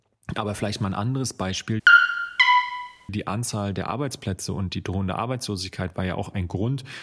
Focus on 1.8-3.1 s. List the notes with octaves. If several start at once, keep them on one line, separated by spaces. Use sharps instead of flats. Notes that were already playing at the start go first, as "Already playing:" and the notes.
F6
B5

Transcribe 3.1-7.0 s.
Die Anzahl der Arbeitsplätze und die drohende Arbeitslosigkeit war ja auch ein Grund